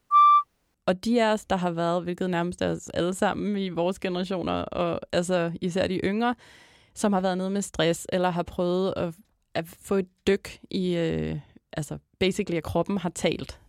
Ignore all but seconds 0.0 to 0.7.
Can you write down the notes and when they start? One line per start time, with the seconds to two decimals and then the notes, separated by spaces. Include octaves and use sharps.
0.12 D6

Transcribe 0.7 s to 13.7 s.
Og de af os, der har været, hvilket nærmest er os alle sammen i vores generationer, og altså især de yngre, som har været nede med stress, eller har prøvet at, at få et dyk i, øh, altså basically, at kroppen har talt.